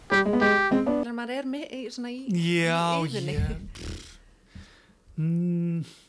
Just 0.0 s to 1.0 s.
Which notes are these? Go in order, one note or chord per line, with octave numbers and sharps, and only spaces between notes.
G3 G4
G#3
B3
G#3 G4
G#3 C4
B3 D4